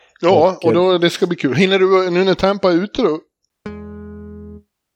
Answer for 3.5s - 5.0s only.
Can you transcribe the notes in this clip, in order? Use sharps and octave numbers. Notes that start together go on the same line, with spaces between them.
E2 G#3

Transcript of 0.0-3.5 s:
ja, och, och då, det ska bli kul. Hinner du, nu när Tampa är ute då,